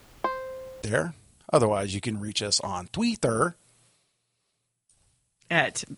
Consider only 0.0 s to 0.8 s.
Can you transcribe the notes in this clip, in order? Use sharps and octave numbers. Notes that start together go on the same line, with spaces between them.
C5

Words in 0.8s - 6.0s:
there. Otherwise, you can reach us on Twitter. At